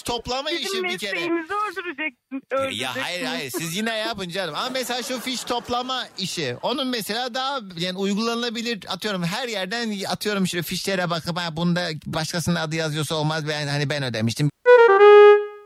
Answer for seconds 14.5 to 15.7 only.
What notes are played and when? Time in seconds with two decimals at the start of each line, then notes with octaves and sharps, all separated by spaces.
14.67 B4
14.78 A#4
14.88 G4
14.99 G#4